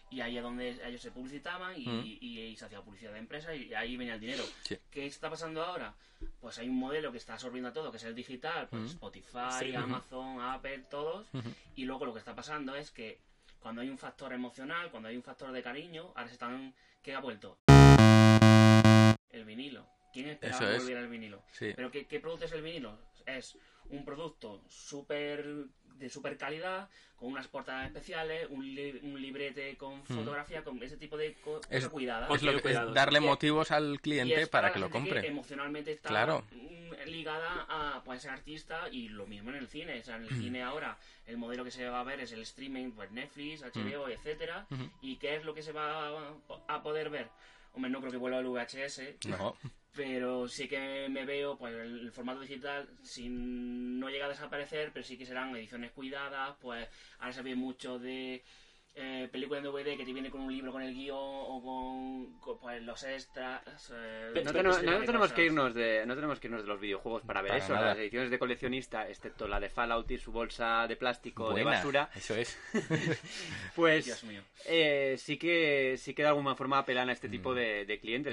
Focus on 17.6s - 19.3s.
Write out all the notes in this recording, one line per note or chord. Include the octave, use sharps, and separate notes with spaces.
C#2 C#3
A2
A2
A2